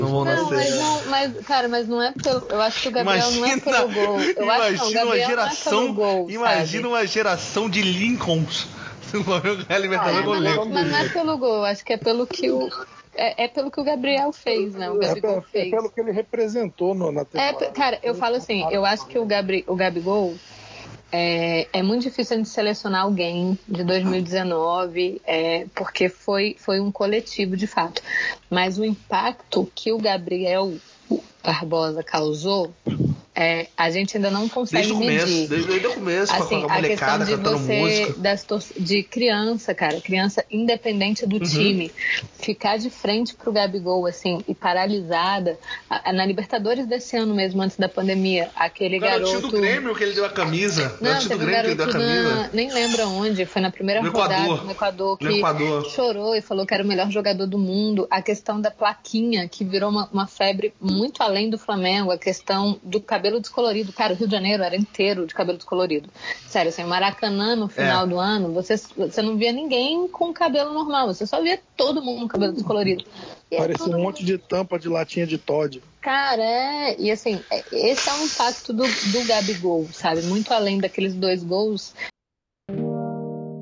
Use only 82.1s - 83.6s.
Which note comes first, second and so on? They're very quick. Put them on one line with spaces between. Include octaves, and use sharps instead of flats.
G3 D#3 A#3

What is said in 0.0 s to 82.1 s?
não vão Não, mas nascer. não, mas, cara, mas não é pelo. Eu acho que o Gabriel não é pelo gol. Eu acho que não, imagina uma geração. não é pelo gol. imagina sabe? uma geração de Lincolns. Se o Flamengo ganhar a Libertadores É, com o mas, mas não é pelo gol, acho que é pelo que o. É, é pelo que o Gabriel fez, né? O É, Gabigol é fez. pelo que ele representou no, na É, temporada. pe- cara, eu falo assim, eu acho que o, Gabri, o Gabigol é, é muito difícil a gente selecionar alguém de 2019, é, porque foi, foi um coletivo de fato. Mas o impacto que o Gabriel Barbosa causou, é, a gente ainda não consegue Desde o começo, medir. desde, desde o começo, Assim, com a a questão molecada de cantando você, música. das de criança, cara, criança independente Uhum. do time, ficar de frente pro Gabigol, assim, e paralisada, a- a- na Libertadores desse ano mesmo, antes da pandemia, aquele O garotinho garoto... do Grêmio que ele deu a camisa. Não, garotinho do teve Grêmio que ele deu a garoto camisa. na, nem lembro onde, foi na primeira No rodada Equador. no Equador, No que Equador. chorou e falou que era o melhor jogador do mundo. A questão da plaquinha, que virou uma, uma febre muito além do Flamengo, a questão do cabelo descolorido. Cara, o Rio de Janeiro era inteiro de cabelo descolorido. Sério, assim, Maracanã no final É. do ano, você, você não via ninguém com cabelo normal, você só via todo mundo com cabelo descolorido. E é Parecia um monte de tampa de latinha de Todd. Cara, é. E assim, é- esse é o impacto do, do Gabigol, sabe? Muito além daqueles dois gols.